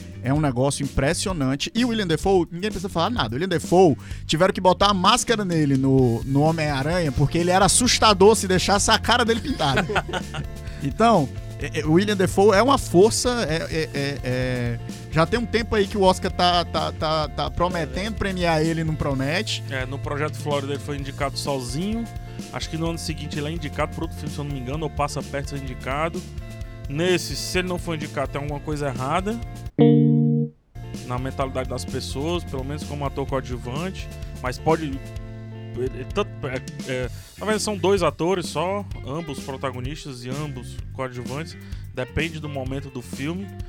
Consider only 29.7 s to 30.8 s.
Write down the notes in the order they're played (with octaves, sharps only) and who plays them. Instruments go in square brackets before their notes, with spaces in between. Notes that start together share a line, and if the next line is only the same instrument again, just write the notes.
[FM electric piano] D3 A#3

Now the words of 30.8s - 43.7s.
na mentalidade das pessoas, pelo menos como ator coadjuvante. Mas pode. Ele- tanto- é, é, na verdade, são dois atores só, ambos protagonistas e ambos coadjuvantes. Depende do momento do filme.